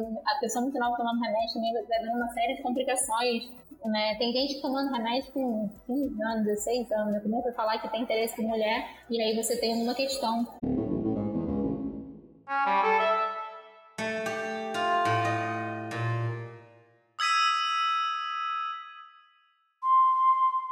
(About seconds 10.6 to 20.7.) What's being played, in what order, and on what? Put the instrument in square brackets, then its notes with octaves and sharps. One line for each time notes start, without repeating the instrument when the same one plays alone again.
[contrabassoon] D1
A2
A1
A2
G#2
E2
C#2
A1
[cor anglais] C#4
G3
A4
E5
[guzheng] A3
G4
F4
A2
D#5
A#2
[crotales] D#6 E6 G#6 B6 D#7
[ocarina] C6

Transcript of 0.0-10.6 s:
a pessoa muito nova tomando remédio também vai uma série de complicações. Né? Tem gente tomando remédio com 15 anos, 16 anos. Eu começo a falar que tem interesse por mulher, e aí você tem uma questão